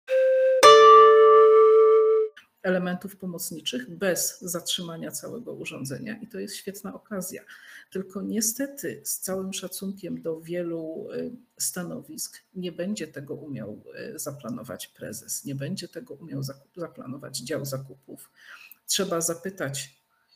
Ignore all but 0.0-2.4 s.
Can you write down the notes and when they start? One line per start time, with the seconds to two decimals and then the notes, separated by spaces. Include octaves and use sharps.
0.09 C5
0.63 A4 D5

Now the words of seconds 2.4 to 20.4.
elementów pomocniczych bez zatrzymania całego urządzenia i to jest świetna okazja. Tylko niestety z całym szacunkiem do wielu y, stanowisk nie będzie tego umiał y, zaplanować prezes, nie będzie tego umiał zaplanować dział zakupów. Trzeba zapytać